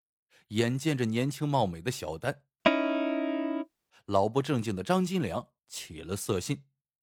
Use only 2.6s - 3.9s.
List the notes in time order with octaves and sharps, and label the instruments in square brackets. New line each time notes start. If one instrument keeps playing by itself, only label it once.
[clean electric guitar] C#4 D#4 E4